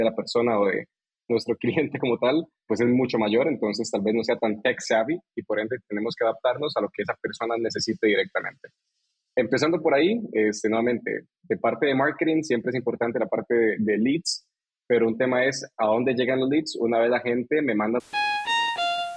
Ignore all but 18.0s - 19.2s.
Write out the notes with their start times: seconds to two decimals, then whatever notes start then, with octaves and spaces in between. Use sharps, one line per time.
18.14 G#5
18.47 A#5
18.78 F5